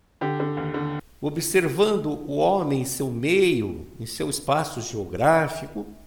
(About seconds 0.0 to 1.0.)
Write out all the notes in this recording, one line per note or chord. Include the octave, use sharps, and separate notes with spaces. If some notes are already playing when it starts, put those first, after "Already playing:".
D3 G4
D3
D#2
D3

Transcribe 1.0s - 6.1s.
observando o homem em seu meio, em seu espaço geográfico,